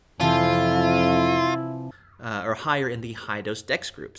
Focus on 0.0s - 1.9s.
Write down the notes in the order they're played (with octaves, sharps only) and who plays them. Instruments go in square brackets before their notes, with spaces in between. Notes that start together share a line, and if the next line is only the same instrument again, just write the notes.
[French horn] F2 [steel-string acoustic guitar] C3 E3 F3 [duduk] E4 [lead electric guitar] F4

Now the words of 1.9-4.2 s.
uh, or higher in the high dose DEX group.